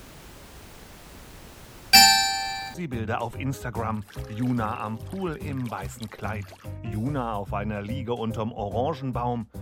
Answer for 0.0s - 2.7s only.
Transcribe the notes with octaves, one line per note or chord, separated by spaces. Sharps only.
G5 A5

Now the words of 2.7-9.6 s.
sie Bilder auf Instagram. Juna am Pool im weißen Kleid. Juna auf einer Liege unterm Orangenbaum.